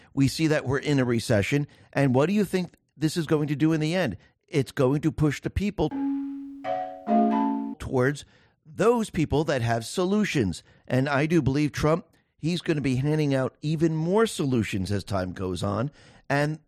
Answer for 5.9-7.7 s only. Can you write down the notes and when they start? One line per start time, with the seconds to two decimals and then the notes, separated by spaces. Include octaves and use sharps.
5.91 C#4
6.64 C#5 E5 F#5
7.07 A3 C#4 F4 G#4 D#5 F5
7.30 C#4 A5 B5